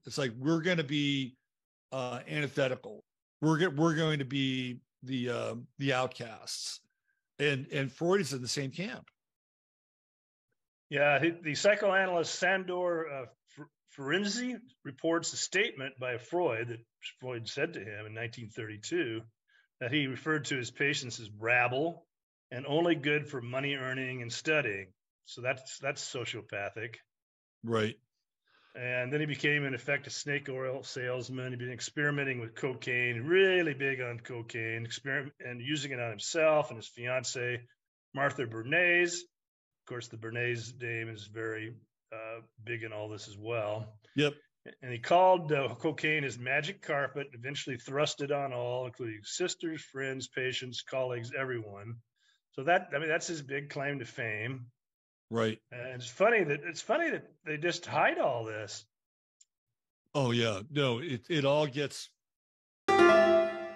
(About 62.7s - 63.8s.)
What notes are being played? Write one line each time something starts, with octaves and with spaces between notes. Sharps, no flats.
G4
F4
E5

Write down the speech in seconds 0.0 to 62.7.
It's like we're going to be uh, antithetical we're we're going to be the uh, the outcasts, and and Freud is in the same camp. Yeah, the psychoanalyst Sandor uh, Ferenczi reports a statement by Freud that Freud said to him in 1932 that he referred to his patients as rabble and only good for money earning and studying. So that's that's sociopathic. Right. And then he became, in effect, a snake oil salesman. He'd been experimenting with cocaine, really big on cocaine, experiment and using it on himself and his fiancee, Martha Bernays. Of course, the Bernays name is very uh, big in all this as well. Yep. And he called uh, cocaine his magic carpet, eventually thrust it on all, including sisters, friends, patients, colleagues, everyone. So that, I mean, that's his big claim to fame. Right. And it's funny that it's funny that they just hide all this. Oh yeah, no, it it all gets